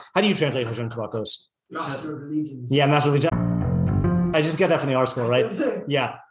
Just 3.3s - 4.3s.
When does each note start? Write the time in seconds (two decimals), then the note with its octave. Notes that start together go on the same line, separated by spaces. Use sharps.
3.32 A#1
3.61 F1
3.88 G1
4.04 F3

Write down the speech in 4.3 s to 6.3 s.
I just got that from the article, right? Yeah.